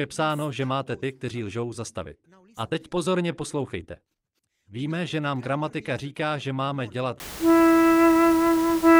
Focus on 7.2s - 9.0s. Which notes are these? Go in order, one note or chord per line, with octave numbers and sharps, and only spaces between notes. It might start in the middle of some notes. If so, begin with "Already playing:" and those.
E4
E4